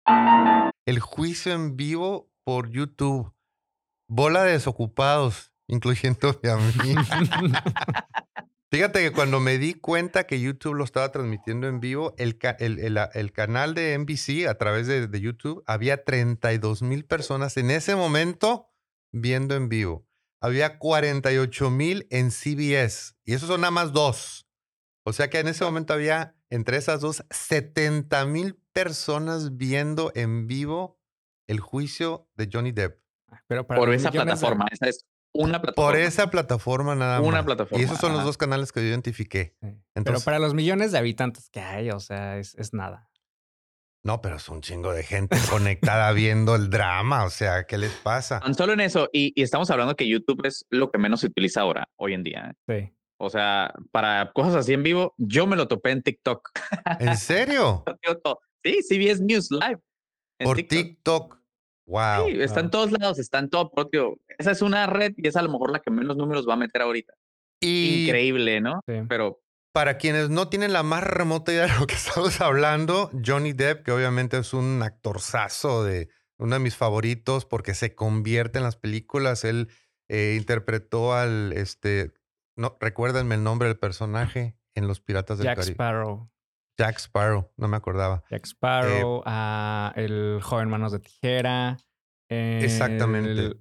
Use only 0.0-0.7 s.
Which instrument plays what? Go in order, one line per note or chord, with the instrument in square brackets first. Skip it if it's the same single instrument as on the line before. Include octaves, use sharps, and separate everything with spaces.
[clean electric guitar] A#2 A5
A#5
C2
A5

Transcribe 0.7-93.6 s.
el juicio en vivo por YouTube. Bola de desocupados, incluyendo a mí. Fíjate que cuando me di cuenta que YouTube lo estaba transmitiendo en vivo, el, el, canal de NBC a través de, YouTube, había 32 mil personas en ese momento viendo en vivo. Había 48 mil en CBS y esos son nada más dos. O sea que en ese momento había entre esas dos 70 mil personas viendo en vivo el juicio de Johnny Depp. Pero por esa plataforma, esa es una plataforma. Por esa plataforma nada más. Una plataforma. Y esos son los dos canales que yo identifiqué. pero para los millones de habitantes que hay, o sea, es, nada. No, pero es un chingo de gente conectada viendo el drama. O sea, ¿qué les pasa? Tan solo en eso. Y, estamos hablando que YouTube es lo que menos se utiliza ahora, hoy en día. ¿eh? Sí. O sea, para cosas así en vivo, yo me lo topé en TikTok. ¿En serio? sí, CBS News Live. Por TikTok. Wow. Sí, está en todos lados, está en todo propio. Esa es una red y es a lo mejor la que menos números va a meter ahorita. Increíble, ¿no? Pero para quienes no tienen la más remota idea de lo que estamos hablando, Johnny Depp, que obviamente es un actorzazo de uno de mis favoritos porque se convierte en las películas. Él eh, interpretó al este, no, recuérdenme el nombre del personaje en Los Piratas del Jack Caribe. Sparrow. Jack Sparrow, no me acordaba. Jack Sparrow, a el joven Manos de Tijera. Exactamente.